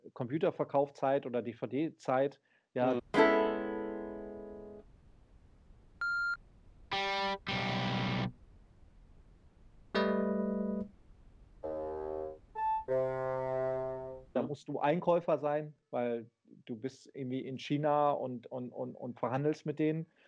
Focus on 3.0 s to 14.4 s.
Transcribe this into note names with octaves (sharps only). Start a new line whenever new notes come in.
G#3 B3 C#4 E4 A4
F6
G3
B1 G3
G3 A3 B4 D#5
D#2
A5
C3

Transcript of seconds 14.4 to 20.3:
da musst du Einkäufer sein, weil du bist irgendwie in China und, und, und, und verhandelst mit denen.